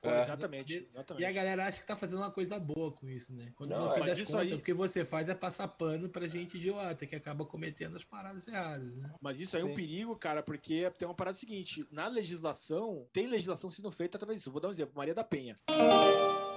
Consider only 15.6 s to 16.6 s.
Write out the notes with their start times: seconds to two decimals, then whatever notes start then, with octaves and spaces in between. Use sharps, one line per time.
15.69 D#4
15.80 A#3
15.91 G4
16.02 D5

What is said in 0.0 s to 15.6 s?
É. Exatamente. E exatamente. a galera acha que tá fazendo uma coisa boa com isso, né? Quando Não, no fim mas das isso contas, aí- o que você faz é passar pano pra gente idiota, que acaba cometendo as paradas erradas, né? Mas isso aí é um Sim. perigo, cara, porque tem uma parada seguinte: na legislação, tem legislação sendo feita através disso. Vou dar um exemplo: Maria da Penha.